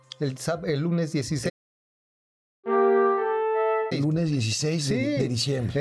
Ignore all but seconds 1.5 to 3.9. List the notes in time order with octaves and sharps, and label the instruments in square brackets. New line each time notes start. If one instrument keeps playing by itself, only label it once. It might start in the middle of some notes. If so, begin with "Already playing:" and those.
[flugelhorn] A#3 [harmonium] G4
[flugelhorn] A4
[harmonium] E5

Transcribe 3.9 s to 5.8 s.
El lunes 16 de, de diciembre.